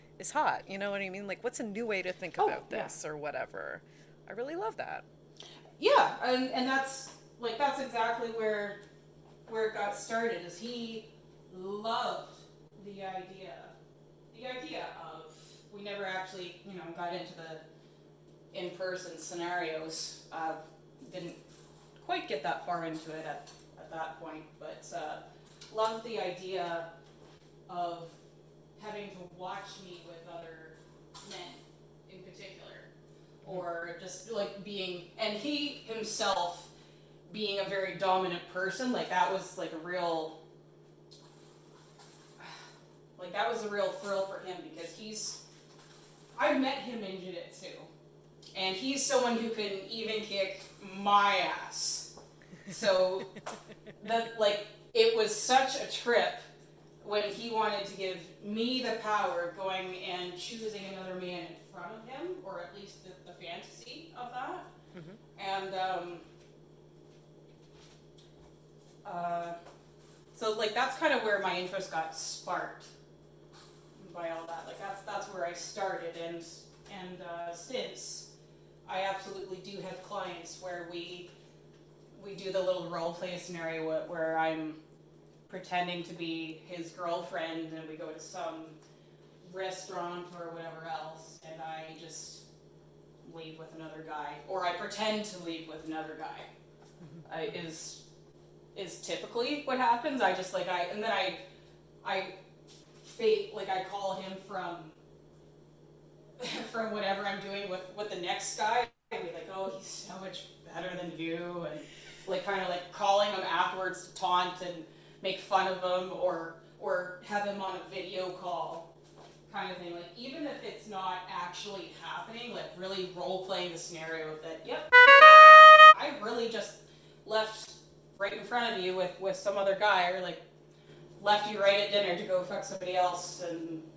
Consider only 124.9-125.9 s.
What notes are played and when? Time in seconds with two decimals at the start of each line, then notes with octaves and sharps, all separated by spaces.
124.93 B4
125.07 C#5
125.22 D#5
125.78 D#5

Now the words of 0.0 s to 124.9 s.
is hot. You know what I mean? Like, what's a new way to think Oh, about yeah. this or whatever? I really love that. Yeah, and, and that's like that's exactly where where it got started. Is he loved the idea, the idea of we never actually you know got into the in person scenarios. Uh, didn't quite get that far into it at, at that point, but uh, loved the idea of having to watch me with other men in particular. Or just like being and he himself being a very dominant person like that was like a real like that was a real thrill for him because he's I've met him in jiu-jitsu. And he's someone who can even kick my ass so that like it was such a trip when he wanted to give me the power of going and choosing another man in front of him, or at least the, the fantasy of that. And um, uh, so, like, that's kind of where my interest got sparked by all that. Like, that's that's where I started, and and uh, since I absolutely do have clients where we we do the little role play scenario where, I'm pretending to be his girlfriend and we go to some restaurant or whatever else and I just leave with another guy or I pretend to leave with another guy. Mm-hmm. I, is is typically what happens. I just like I and then I I fake like I call him from from whatever I'm doing with with the next guy and be like oh he's so much better than you and like kind of like calling him afterwards to taunt and make fun of him or or have him on a video call kind of thing. Like even if it's not actually happening like really role playing the scenario that yep